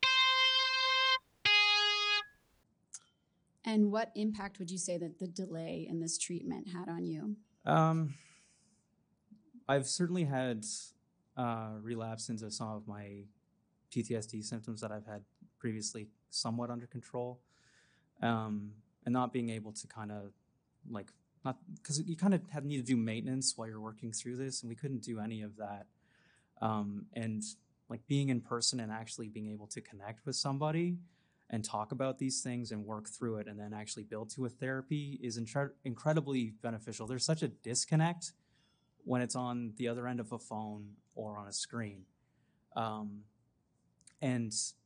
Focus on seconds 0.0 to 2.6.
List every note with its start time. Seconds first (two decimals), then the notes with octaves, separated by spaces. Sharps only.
0.04 C5
1.46 G#4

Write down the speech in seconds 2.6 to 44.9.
And what impact would you say that the delay in this treatment had on you? Um, I've certainly had uh, relapse into some of my PTSD symptoms that I've had previously somewhat under control, um, and not being able to kind of like not because you kind of have need to do maintenance while you're working through this, and we couldn't do any of that. Um, and like being in person and actually being able to connect with somebody and talk about these things and work through it and then actually build to a therapy is incre- incredibly beneficial. There's such a disconnect when it's on the other end of a phone or on a screen. Um, and